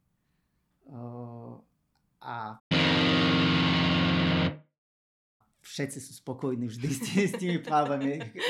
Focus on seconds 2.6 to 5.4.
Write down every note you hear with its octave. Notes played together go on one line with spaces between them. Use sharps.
F2 D#3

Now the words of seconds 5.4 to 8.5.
všetci sú spokojní vždy s, tými, s tými plavami.